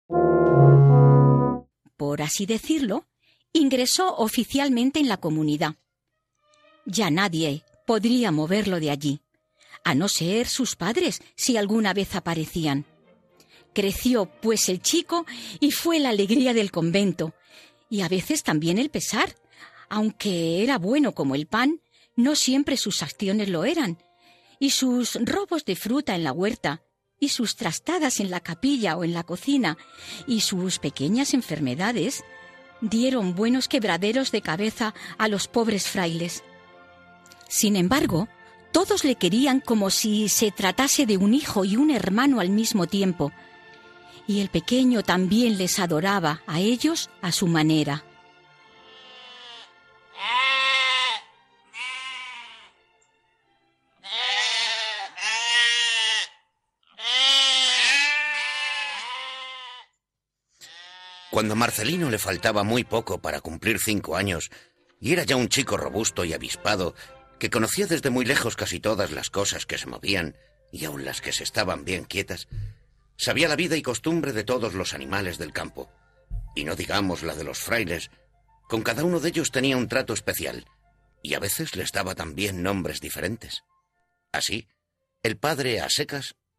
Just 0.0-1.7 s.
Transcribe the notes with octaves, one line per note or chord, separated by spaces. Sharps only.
D#2 E3 F4
C#3
C#2 B3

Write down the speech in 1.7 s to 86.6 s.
por así decirlo, ingresó oficialmente en la comunidad. Ya nadie podría moverlo de allí, a no ser sus padres si alguna vez aparecían. Creció, pues, el chico y fue la alegría del convento, y a veces también el pesar. Aunque era bueno como el pan, no siempre sus acciones lo eran, y sus robos de fruta en la huerta, y sus trastadas en la capilla o en la cocina, y sus pequeñas enfermedades, dieron buenos quebraderos de cabeza a los pobres frailes. Sin embargo, todos le querían como si se tratase de un hijo y un hermano al mismo tiempo, y el pequeño también les adoraba a ellos a su manera. Cuando a Marcelino le faltaba muy poco para cumplir cinco años, y era ya un chico robusto y avispado, que conocía desde muy lejos casi todas las cosas que se movían, y aun las que se estaban bien quietas, sabía la vida y costumbre de todos los animales del campo, y no digamos la de los frailes, con cada uno de ellos tenía un trato especial, y a veces les daba también nombres diferentes. Así, el padre a secas